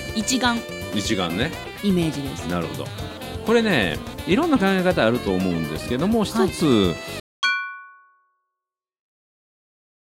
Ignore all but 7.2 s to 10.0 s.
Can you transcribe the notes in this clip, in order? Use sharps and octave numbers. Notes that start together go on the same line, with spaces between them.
C#6 F#6 D7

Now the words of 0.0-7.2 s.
一丸。一眼ね。イメージです。なるほどこれねいろんな考え方あると思うんですけども一つ